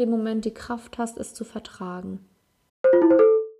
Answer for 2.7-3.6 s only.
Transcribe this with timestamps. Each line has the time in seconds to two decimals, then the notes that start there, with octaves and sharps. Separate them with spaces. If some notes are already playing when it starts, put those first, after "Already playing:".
2.84 C5
2.93 F4
3.02 E4
3.10 C5
3.19 A4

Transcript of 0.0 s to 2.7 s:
dem Moment die Kraft hast, es zu vertragen.